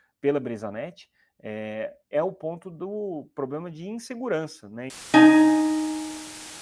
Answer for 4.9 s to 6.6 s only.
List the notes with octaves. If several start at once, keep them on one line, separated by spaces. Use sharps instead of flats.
D#4 G#5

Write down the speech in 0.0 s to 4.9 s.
pela Brisanet, é, é, o ponto do problema de insegurança, né?